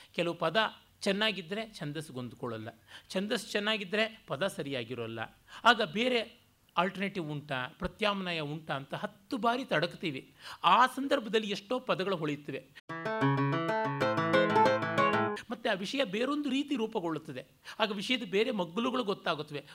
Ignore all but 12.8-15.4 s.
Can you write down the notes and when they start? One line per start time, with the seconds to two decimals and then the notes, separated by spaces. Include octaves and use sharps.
12.89 E3
13.05 A3
13.21 C#3
13.37 C#3
13.52 E3
13.68 A3
13.85 C#3
14.01 A2 C5
14.17 E3
14.33 G#3 C5
14.50 A2
14.55 A4
14.65 A2 C5
14.82 E3
14.98 G#3 C#5
15.13 A2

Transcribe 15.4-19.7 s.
ಮತ್ತು ಆ ವಿಷಯ ಬೇರೊಂದು ರೀತಿ ರೂಪುಗೊಳ್ಳುತ್ತದೆ. ಆಗ ವಿಷಯದ ಬೇರೆ ಮಗ್ಗುಲುಗಳು ಗೊತ್ತಾಗುತ್ತವೆ.